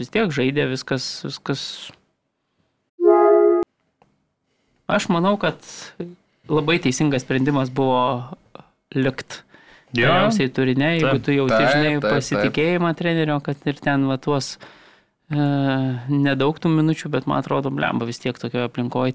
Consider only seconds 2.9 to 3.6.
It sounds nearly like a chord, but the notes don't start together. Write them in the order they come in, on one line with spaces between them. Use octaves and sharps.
F4 G#4 E5